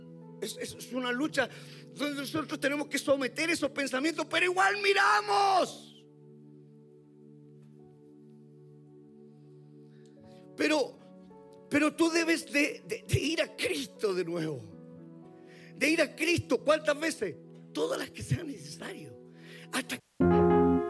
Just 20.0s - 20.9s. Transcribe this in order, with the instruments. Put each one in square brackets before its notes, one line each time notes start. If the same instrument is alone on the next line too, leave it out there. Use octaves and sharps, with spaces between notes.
[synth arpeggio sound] F2 F3 C4 [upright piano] F4
[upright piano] G#4
F4
G#4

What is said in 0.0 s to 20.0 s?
es, es, una lucha donde nosotros tenemos que someter esos pensamientos, pero igual miramos. Pero pero tú debes de, ir a Cristo de nuevo. De ir a Cristo. ¿Cuántas veces? Todas las que sean necesarias. Hasta